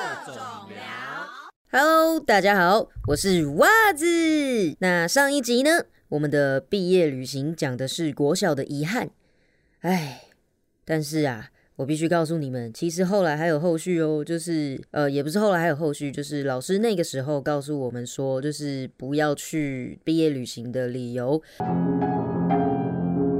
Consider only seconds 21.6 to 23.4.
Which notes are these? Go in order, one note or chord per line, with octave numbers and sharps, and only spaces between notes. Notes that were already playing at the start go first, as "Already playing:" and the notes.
Already playing: F1 F#5 G#5
F2
C#3
F1 F#5 G#5
F1
F2
C#3 F5 G5
F1
F1
F2
C#3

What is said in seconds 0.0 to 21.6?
种聊。Hello，大家好，我是袜子。那上一集呢，我们的毕业旅行讲的是国小的遗憾，唉，但是啊，我必须告诉你们，其实后来还有后续哦，就是呃，也不是后来还有后续，就是老师那个时候告诉我们说，就是不要去毕业旅行的理由，